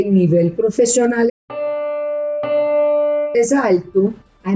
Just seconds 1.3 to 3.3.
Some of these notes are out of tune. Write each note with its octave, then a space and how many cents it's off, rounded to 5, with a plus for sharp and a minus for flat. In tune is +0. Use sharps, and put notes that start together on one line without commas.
D4 +10
D4 +10